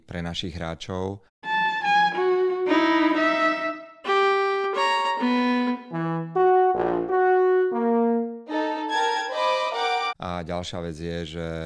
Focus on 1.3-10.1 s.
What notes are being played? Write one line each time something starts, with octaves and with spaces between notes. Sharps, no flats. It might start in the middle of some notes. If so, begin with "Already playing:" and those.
A5
G#5
F#4
D#4 E4
D#4 E5
G4
C#5 A#5
B3
E3
F#4
A#1
F#4
A#3
D#4 A4
A#4 G5 A5 G#6
C5 D#5 B5 D6
A#4 F#5 G5 D6